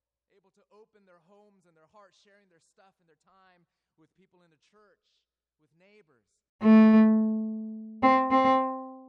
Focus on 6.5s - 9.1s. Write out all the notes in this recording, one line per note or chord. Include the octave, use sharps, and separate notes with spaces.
A3
C4
C4